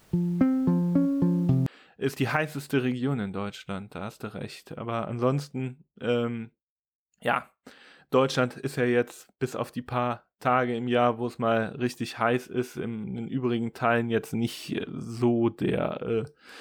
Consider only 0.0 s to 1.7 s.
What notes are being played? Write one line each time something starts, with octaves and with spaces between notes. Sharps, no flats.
F3
C4
F3
C#4
F3
C3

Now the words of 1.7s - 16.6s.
ist die heißeste Region in Deutschland, da hast du recht. Aber ansonsten, ähm, ja, Deutschland ist ja jetzt bis auf die paar Tage im Jahr, wo es mal richtig heiß ist, in den übrigen Teilen jetzt nicht so der, äh,